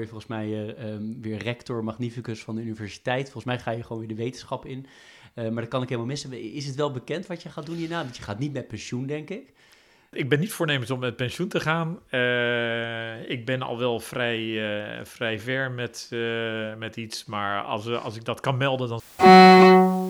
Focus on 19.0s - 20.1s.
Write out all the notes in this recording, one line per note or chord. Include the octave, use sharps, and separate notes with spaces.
F#3 F#4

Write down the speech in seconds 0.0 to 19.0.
je volgens mij uh, um, weer rector magnificus van de universiteit. Volgens mij ga je gewoon weer de wetenschap in. Uh, maar dat kan ik helemaal missen. Is het wel bekend wat je gaat doen hierna? Want je gaat niet met pensioen, denk ik. Ik ben niet voornemens om met pensioen te gaan. Uh, ik ben al wel vrij, vrij ver met, met iets. Maar als, als ik dat kan melden, dan